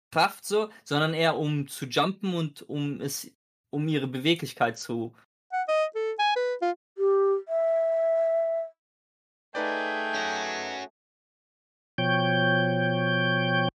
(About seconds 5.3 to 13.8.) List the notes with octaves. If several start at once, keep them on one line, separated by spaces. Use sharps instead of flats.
F#5
D#5
A4
G#5
B4
F4
G4
E5
A3 D#4 G#4 B4 D5 G5
C#4 F#4
B2 F3 C#5 G5 G6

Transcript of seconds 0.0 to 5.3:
Kraft so, sondern eher um zu jumpen und um es, um ihre Beweglichkeit zu